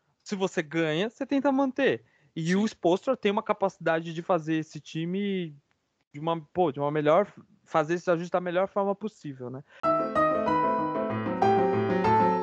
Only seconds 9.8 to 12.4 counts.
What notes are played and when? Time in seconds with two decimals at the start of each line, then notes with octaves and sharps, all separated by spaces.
9.83 D#3 E5 E6
9.99 A3 C4
10.15 D#3 D#5 D#6
10.31 A3 C4
10.46 D#3 B4 B5
10.63 A3 C4
10.78 D#3
10.95 A3 C4
11.10 A2
11.26 F#3 C4
11.42 A2 G4 G5
11.57 F#3 C4
11.73 A2
11.89 F#3 C4
12.04 A2 A4 A5
12.20 F#3 C4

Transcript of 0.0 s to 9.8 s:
Se você ganha, você tenta manter. E Sim. o Spolstra tem uma capacidade de fazer esse time de uma, pô, de uma melhor. Fazer esse ajuste da melhor forma possível, né?